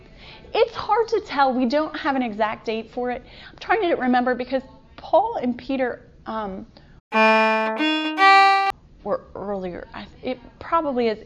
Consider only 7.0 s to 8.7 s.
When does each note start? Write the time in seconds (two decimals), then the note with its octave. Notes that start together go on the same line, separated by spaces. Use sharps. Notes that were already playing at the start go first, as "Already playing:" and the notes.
7.13 A3
7.78 D#4
8.18 G4